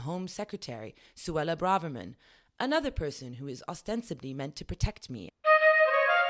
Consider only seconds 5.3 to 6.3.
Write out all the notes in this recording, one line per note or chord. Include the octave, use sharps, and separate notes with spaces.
D#5
D#5
D#5
C5
C#5
F5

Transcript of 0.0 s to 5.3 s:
Home Secretary, Suella Braverman, another person who is ostensibly meant to protect me